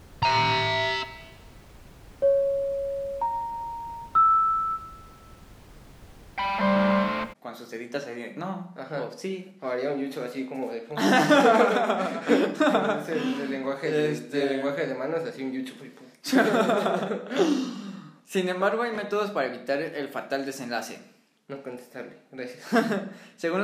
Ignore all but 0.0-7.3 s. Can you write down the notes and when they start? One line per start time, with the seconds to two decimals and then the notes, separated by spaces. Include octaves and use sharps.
0.23 E5 A#5
2.22 C#5
3.21 A#5
4.15 E6
6.38 G5 B5
6.58 G3 A3 C5